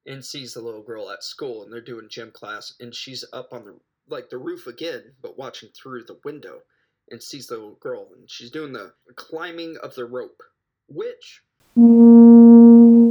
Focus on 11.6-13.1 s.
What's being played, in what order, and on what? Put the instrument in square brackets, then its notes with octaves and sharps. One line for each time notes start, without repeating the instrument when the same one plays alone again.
[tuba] A#3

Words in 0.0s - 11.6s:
and sees the little girl at school, and they're doing gym class, and she's up on the like the roof again, but watching through the window, and sees the little girl, and she's doing the climbing of the rope, which